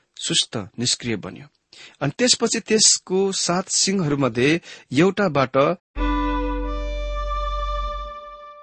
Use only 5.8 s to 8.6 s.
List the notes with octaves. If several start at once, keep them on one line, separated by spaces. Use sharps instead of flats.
F#1 D4 B4
D5